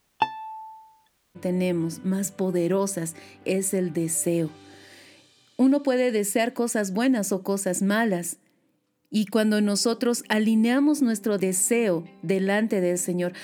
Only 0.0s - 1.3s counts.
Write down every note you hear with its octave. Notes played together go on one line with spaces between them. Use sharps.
A5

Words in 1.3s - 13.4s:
tenemos, más poderosas, es el deseo. Uno puede desear cosas buenas o cosas malas, y cuando nosotros alineamos nuestro deseo delante del Señor,